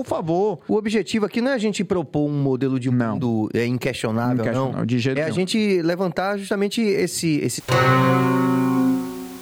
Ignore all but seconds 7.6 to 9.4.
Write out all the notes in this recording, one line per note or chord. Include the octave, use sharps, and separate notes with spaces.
C3 F#3